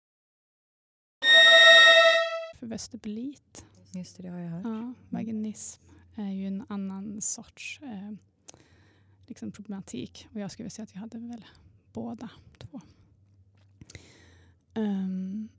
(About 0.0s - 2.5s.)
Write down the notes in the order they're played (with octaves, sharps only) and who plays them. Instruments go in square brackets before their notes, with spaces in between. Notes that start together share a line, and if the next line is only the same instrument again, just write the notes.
[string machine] E5 [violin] A#6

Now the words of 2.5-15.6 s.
för vestibulit. Just det, det har jag hört. Ja, vaginism är ju en annan sorts eh, liksom problematik. Och jag skulle säga att jag hade väl båda två. Um,